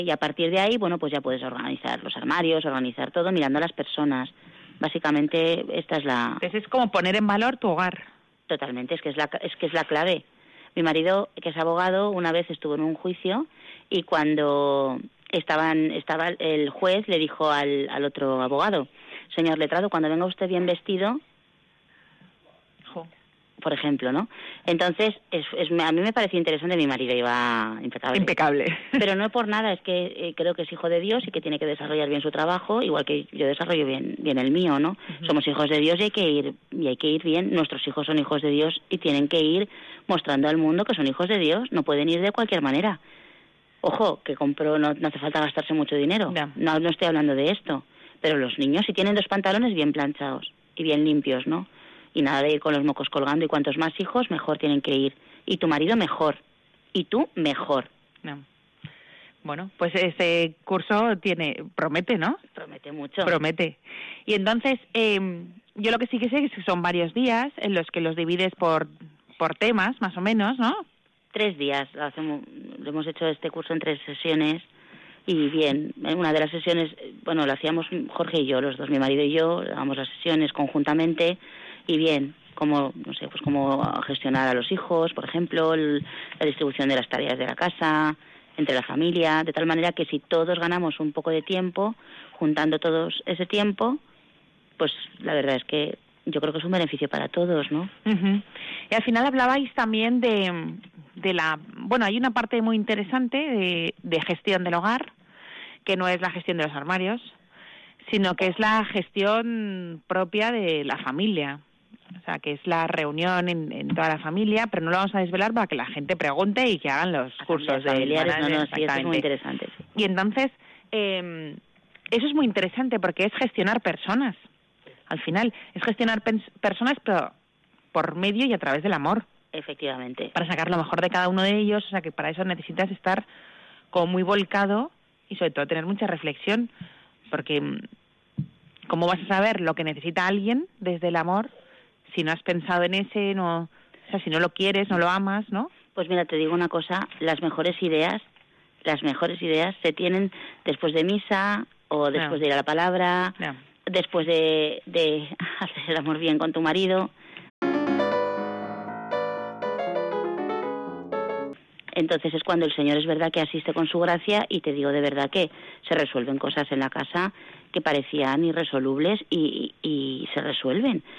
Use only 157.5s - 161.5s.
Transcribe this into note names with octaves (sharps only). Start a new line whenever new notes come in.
G#1 C#4 F4
D4
G#2 C#4 F4
B4 D5
G#1 B4 D5
G#2
A1
A1
A1 B4 D5
A1
G#3 B4 D5
C#5 F5
F3
B4 D5
G#3 G#4 B4
F4 G#4
G#3 D4 F#4
F#4 A4
C#3 G#4 B4
F2
G#3 A4 C#5
A4 C#5
C#3